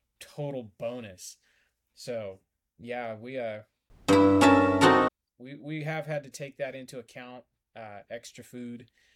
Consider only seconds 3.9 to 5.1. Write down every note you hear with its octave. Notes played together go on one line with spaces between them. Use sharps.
G2 E4
C#4 A#4 E5 A5
C4 D#4 F#4 A4 A#4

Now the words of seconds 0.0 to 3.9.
total bonus. So yeah, we uh